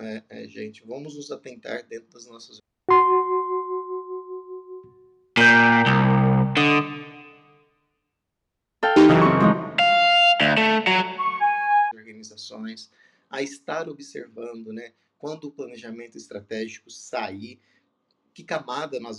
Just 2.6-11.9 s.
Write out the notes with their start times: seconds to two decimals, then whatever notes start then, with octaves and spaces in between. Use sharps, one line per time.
2.89 F#4 C6
5.37 A#2 A#4 D5 G5
5.86 C2
6.57 D3 D#5
8.83 A4 F5 G5
8.96 E3 D#4 G4
9.09 F#2 C#3 E3 D#4
9.22 C4 C#6
9.40 F3 G#3 D#4
9.79 F5
10.41 D2
10.57 A3
10.87 F#3
11.19 C#6
11.40 G#5